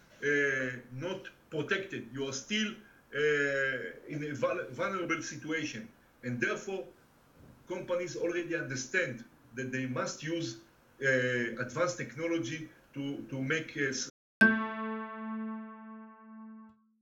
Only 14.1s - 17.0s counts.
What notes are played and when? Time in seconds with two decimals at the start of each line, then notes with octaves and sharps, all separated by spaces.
14.41 A3 G6